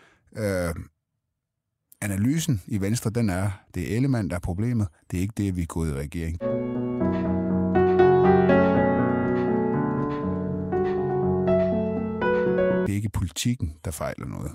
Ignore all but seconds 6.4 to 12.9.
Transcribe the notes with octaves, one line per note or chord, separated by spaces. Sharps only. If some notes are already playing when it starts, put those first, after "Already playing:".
Already playing: B2 A3 C#5
B2
B2
F#2 E4
F#2
F#2
F#2 F#4
C#3 F#4
F#2 G4
A3 C#4
B2 C#4
B2
F#3
A3
D3
D3
F#2
D3
G3 F#4
C#3
F#4
F#2
F#3 E5
A3
A3
F#3 B4
F#3
C#5
F#3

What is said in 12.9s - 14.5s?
Det er ikke politikken, der fejler noget.